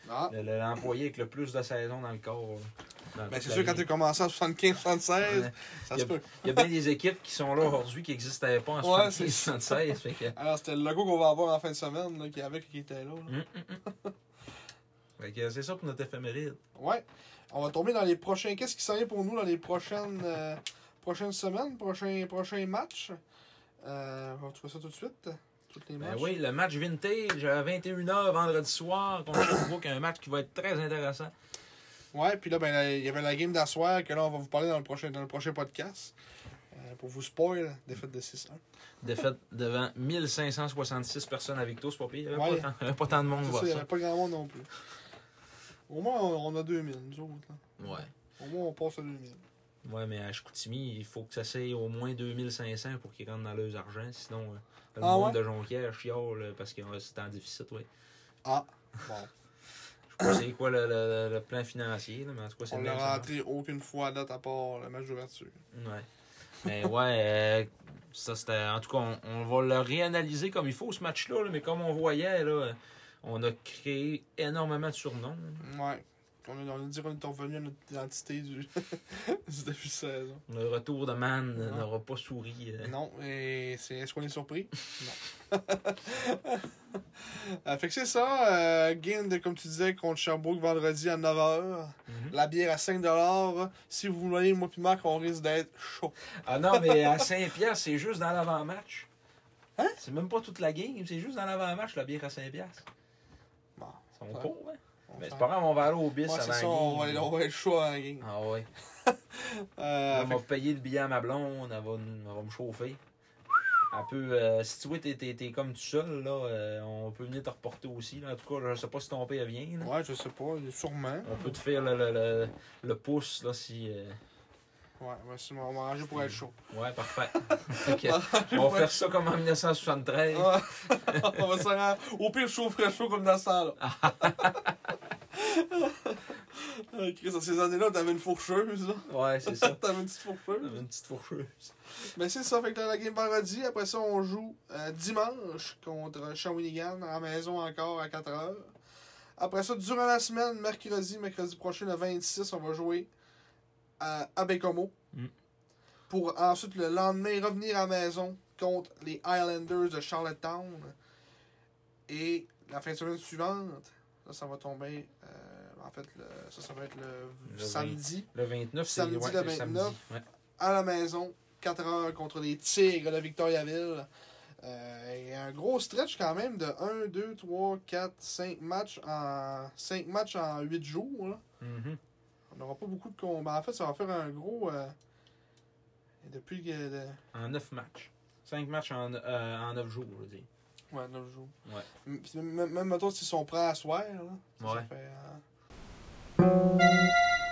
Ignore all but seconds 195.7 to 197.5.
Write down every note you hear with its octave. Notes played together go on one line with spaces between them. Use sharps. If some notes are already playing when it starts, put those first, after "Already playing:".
F3 F#3
F5 B6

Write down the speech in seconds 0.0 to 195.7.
Ah, Le- le- L'employé avec le plus de saisons dans le corps. ben c'est la sûr, quand ligue. tu commencé en 75, 76, Ouais. ça Il y se a- peut. Il y a bien des équipes qui sont là aujourd'hui qui n'existaient pas en Ouais, 75, c'est 76. Fait que, Alors, c'était le logo qu'on va avoir en fin de semaine, là, qui avec qui était là. là. Hum, hum, hum. C'est ça pour notre éphéméride. Ouais. On va tomber dans les prochains. Qu'est-ce qui s'en vient pour nous dans les prochaines, euh, prochaines semaines, prochains, prochains matchs? Euh, on va trouver ça tout de suite. Toutes les Ben matchs. oui, le match vintage à 21h vendredi soir contre Sherbrooke, un match qui va être très intéressant. Ouais, puis là, ben, là, il y avait la game d'asseoir que là, on va vous parler dans le prochain, dans le prochain podcast. Euh, pour vous spoil, défaite de 6-1. Défaite devant 1566 personnes c'est pas pire. Il n'y avait, Ouais. pas tant- il y avait pas tant de monde C'est ça, voir il n'y avait pas grand monde non plus. Au moins, on, a 2000, nous autres. là. Ouais. Au moins, on passe à 2000. Ouais, mais à Chicoutimi, il faut que ça s'aille au moins 2500 pour qu'ils rentrent dans leurs argent. Sinon, euh, le Ah monde ouais? de Jonquière chiale euh, parce que euh, c'est en déficit, oui. Ah, bon. Je sais pas c'est quoi le, le- le plan financier, là, mais en tout cas, c'est on l'a ça rentré aucune fois à date à part le match d'ouverture. Ouais. Mais ouais, euh, Ça, c'était. En tout cas, on, on va le réanalyser comme il faut, ce match-là, là, mais comme on voyait, là, on a créé énormément de surnoms. Ouais. On, a, on a dit qu'on est revenu à notre identité du, du début de saison. Le retour de Man n'aura pas souri. Euh. Non, et c'est, est-ce qu'on est surpris? non. Euh, fait que c'est ça. Euh, Guild, comme tu disais, contre Sherbrooke vendredi à 9h. Mhm. La bière à 5$. Si vous voulez, moi puis Marc, on risque d'être chaud. ah non, mais à 5$, c'est juste dans l'avant-match. Hein? C'est même pas toute la game, c'est juste dans l'avant-match, la bière à 5$. Son cours, hein? Mais c'est pas grave, on va aller au bis ouais, avant ça, on, va, on va être chaud avant. Ah ouais. euh, on fait... va payer le billet à ma blonde, elle va, va me chauffer. Elle peut, euh, si tu veux, t'es, t'es, t'es comme tout seul, là, euh, on peut venir te reporter aussi. Là. En tout cas, je sais pas si ton père vient. Ouais, je sais pas, sûrement. On peut te faire le, le, le, le pouce, là, si... Euh, Ouais, on va manger pour être chaud. Ouais, parfait. Ok. On va faire ça comme en 1973. Ouais. on va se rendre. Au pire, chaud, frais chaud comme dans ce temps-là. Ah, Chris, dans ces années-là, t'avais une fourcheuse, là. Ouais, c'est ça. T'avais une petite fourcheuse. Une petite fourcheuse. Mais c'est ça, fait que dans la game vendredi, après ça, on joue euh, dimanche contre Shawinigan à la maison encore à 4h. Après ça, durant la semaine, mercredi, mercredi prochain, le 26, on va jouer à, à Bécomo. Mm. Pour ensuite, le lendemain, revenir à la maison contre les Highlanders de Charlottetown. Et la fin de semaine suivante, ça, ça va tomber. euh, en fait, le- ça, ça va être le, Le samedi. Le 29, c'est Samedi ouais, le c'est 29. Ouais. à la maison, 4 heures contre les Tigres de Victoriaville. Euh, et un gros stretch quand même de 1, 2, 3, 4, 5 matchs en 5 matchs en 8 jours. là. Mhm. On n'aura pas beaucoup de combats. En fait, ça va faire un gros. euh, depuis que. En 9 matchs. 5 matchs en, euh, en 9 jours, je veux dire. Ouais, 9 jours. Ouais. Même, même mettons, s'ils sont prêts à soir, là, ça, fait. euh,